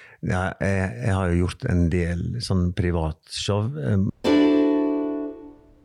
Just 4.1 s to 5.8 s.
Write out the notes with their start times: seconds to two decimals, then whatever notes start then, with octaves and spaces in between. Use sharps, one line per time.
4.24 D4 E4 F#4 A4 C5 D5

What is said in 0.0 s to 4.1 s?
Ja, jeg, jeg har jo gjort en del sånn privatshow.